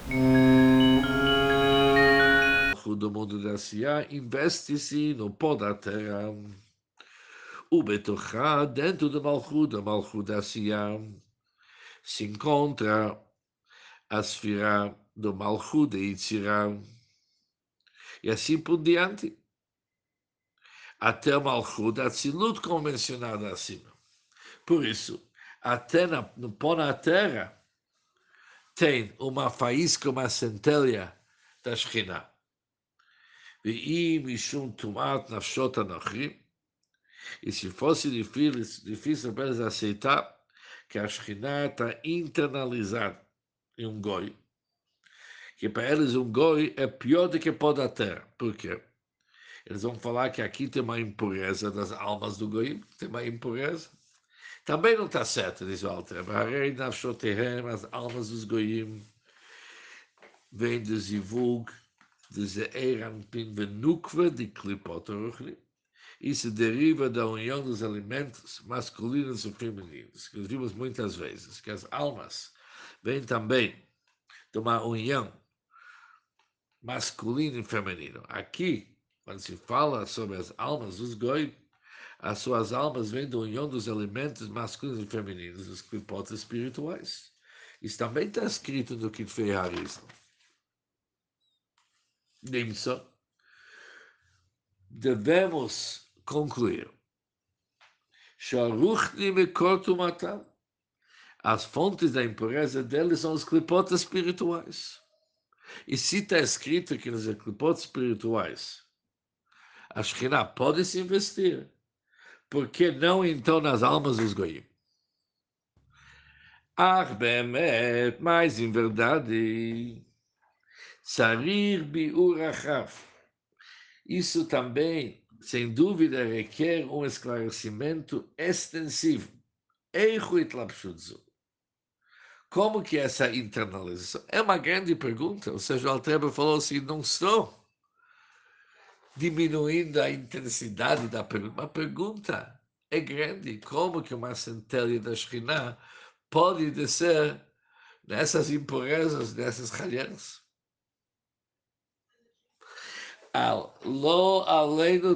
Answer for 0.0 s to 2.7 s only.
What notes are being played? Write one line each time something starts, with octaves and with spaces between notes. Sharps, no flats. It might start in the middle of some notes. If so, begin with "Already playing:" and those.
C3 C#7
G#6
G#6
F#7
C#3 F6
F#7
G#6
F#7
A#6
F#6
D#7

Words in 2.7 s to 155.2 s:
do mundo da Sia, investe-se no pó da terra. O Betochá, dentro do Malchut, Malchut da Sia, se encontra a do Malchut de Itzirá. E assim por diante. Até Malchut da Tzilut, como mencionado acima. Por isso, até na, no pó na terra, tem uma faísca, uma centelha da Shekhinah. E se fosse difícil, difícil para eles aceitar que a Shekhinah está internalizada em um goi, que para eles um goi é pior do que pó da terra. Por quê? Eles vão falar que aqui tem uma impureza das almas do goi, tem uma impureza. Também não está certo, diz o Alter. As almas dos goyim vêm do zivug, do ze'eranpin venukva de klipot Isso deriva da união dos alimentos masculinos e femininos, que vimos muitas vezes, que as almas vêm também de uma união masculino e feminino. Aqui, quando se fala sobre as almas dos goyim, as suas almas vêm da união dos elementos masculinos e femininos, dos clipotes espirituais. Isso também está escrito no Kitfei Harizal. Nem só. Devemos concluir. As fontes da impureza deles são os clipotes espirituais. E se está escrito que nos clipotes espirituais a Shekhinah pode se investir, por que não então nas almas dos goyim? Ach, bemet, mas em verdade, sarir biurachav. Isso também sem dúvida, requer um esclarecimento extensivo. Como que essa internalização? É uma grande pergunta. Ou seja, o Altreba falou assim, não estou diminuindo a intensidade da pergunta. A pergunta é grande. Como que uma centelha da Shekhinah pode descer nessas impurezas, nessas ralheiras? Lo aleno